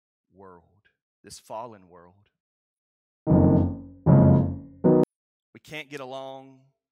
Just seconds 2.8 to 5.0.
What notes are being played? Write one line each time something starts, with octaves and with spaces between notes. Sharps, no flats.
F#1 F2 D#3
F#1 F2 C#3 G#3
D#3 F#3 B3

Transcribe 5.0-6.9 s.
We can't get along,